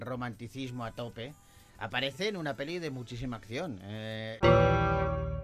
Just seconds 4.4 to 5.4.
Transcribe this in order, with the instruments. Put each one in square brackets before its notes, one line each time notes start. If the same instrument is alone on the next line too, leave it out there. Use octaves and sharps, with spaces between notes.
[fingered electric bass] A#1 D#2 [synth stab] A#2 E3 [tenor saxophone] G3 [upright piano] C#5